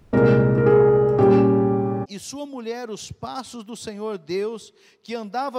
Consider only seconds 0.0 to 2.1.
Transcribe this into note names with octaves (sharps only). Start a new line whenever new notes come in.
C2 A#2 G#3 A#4
A#4
G#4
A#2 G3 C#4 G4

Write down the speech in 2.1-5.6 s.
e sua mulher os passos do Senhor Deus, que andava